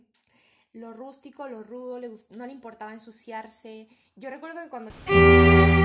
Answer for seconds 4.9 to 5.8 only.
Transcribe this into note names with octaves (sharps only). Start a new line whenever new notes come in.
E2 G4